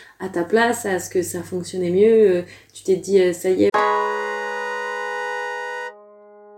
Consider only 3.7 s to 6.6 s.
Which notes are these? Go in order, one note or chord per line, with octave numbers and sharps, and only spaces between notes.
G#3 B4 C#5 A#5 B5